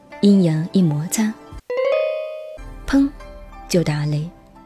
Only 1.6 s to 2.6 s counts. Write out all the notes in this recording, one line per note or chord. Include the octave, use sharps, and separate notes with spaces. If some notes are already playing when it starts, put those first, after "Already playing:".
B4
C5
C#5
D#5